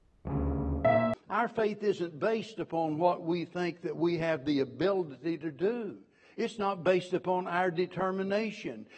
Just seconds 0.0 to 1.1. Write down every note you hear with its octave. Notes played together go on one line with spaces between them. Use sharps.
D#1 D2 C#3
A#2 E5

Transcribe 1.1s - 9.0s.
Our faith isn't based upon what we think that we have the ability to do. It's not based upon our determination.